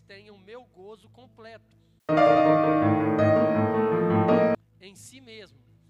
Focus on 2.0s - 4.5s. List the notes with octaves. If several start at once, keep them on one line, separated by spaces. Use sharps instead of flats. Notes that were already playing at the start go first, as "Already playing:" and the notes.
D#3 D#5
D5 F5
D#3 D#5
D#5
D#3
D#3
A2
A2
A2 D#5
A#3
A2
A3
F3
A2
A#3 D#5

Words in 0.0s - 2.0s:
tenham meu gozo completo